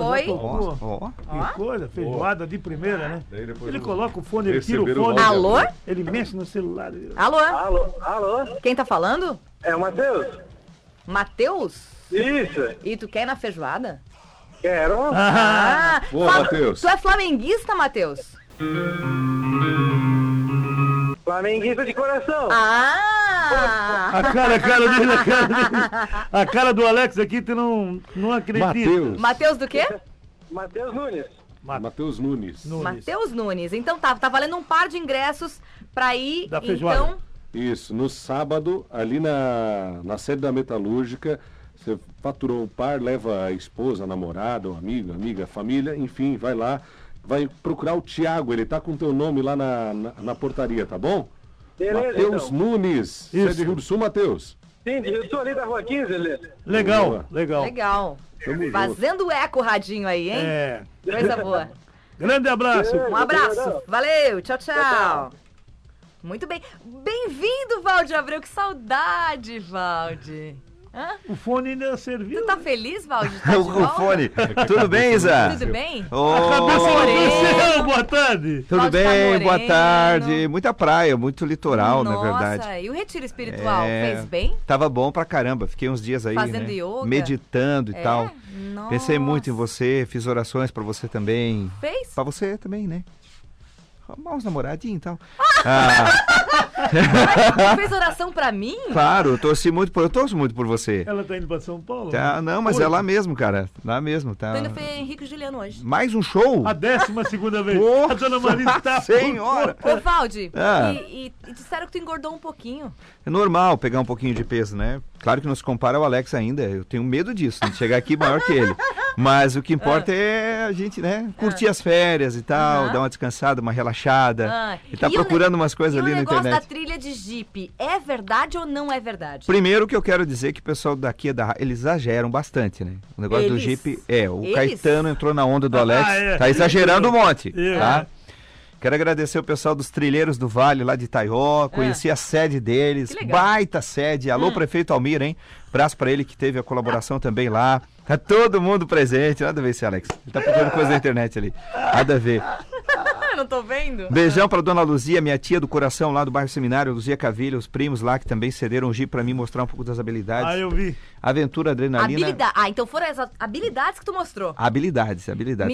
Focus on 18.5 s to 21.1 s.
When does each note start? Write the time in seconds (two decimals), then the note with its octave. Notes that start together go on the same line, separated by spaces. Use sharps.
18.60 D#3
18.75 F3
19.03 C3
19.43 C3
19.52 C#3
19.61 D#3
19.75 C#3
19.90 C3
20.49 C#3
20.63 C#3
20.78 C#3